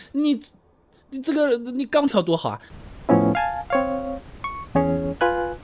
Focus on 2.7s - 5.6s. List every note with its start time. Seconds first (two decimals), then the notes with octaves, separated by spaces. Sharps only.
3.09 A2 F3 B3 C#4 E4
3.35 F5 G#5 A5
3.70 C4 C#5 F5
4.44 C#6
4.75 E2 C#4 G#4 C#5
5.21 F4 B4 G#5 F#6